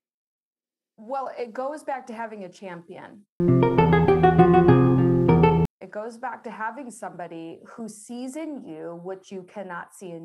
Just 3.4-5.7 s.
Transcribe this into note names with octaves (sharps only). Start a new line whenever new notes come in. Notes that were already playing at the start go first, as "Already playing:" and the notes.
Already playing: F3
C3
A#4
E2 A4
G#4
E2 G4
F#4
F3 F#4
F#4
C3 G#4
F3
E2 A#4
A4